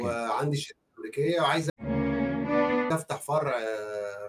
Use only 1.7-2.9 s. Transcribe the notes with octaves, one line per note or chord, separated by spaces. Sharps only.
D2 C#3 E3 A#3 C#4
B3 D4